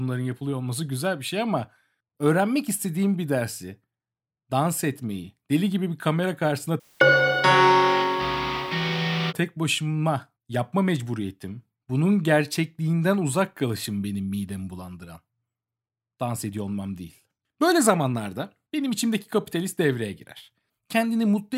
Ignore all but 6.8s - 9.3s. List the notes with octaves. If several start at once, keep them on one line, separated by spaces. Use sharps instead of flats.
C#3 C5 F#5
C#3 F#3 C#4 G5
B1 C#3 B3
E3 G3 F#4